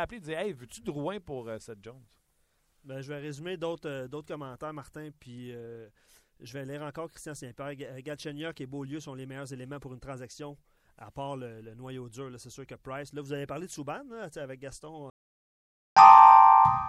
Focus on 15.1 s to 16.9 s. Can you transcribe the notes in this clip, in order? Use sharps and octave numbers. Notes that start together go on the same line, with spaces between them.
G5 A5 A#5 C6 D6 D#6